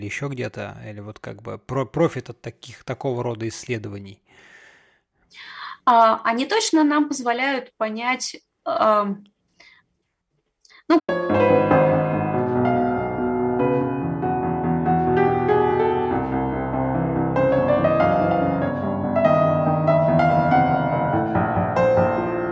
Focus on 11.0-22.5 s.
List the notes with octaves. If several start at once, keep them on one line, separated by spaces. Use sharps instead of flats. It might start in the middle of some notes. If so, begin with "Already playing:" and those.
F3 C#5
G#2 C5
B4
G#1
G#1 C5
G#1
G#2
B2
B1
F5
B2
B1
B2
B2
C#3 B4
C#3
E2
E2 F#4
E2
E2
E2 F#4
B2
G4
B2
B2 G#4
B2
A4
B2
C2
C2
C3
C3
E3
C2
C#3 C5
C#5
G1
D5
E3
D#5
F#2 F5
E3
F5
C#3
G1 C#5
G2
G1
E5
D#3 D#5
G1
D#3
F#1 E5
E2
F5
F#1
C3 F#5
F#1
F#1
A2
A#1
A#1
A#1 C5
A#1
F3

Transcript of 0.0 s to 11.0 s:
еще где-то, или вот как бы про профит от таких, такого рода исследований? А, они точно нам позволяют понять ну,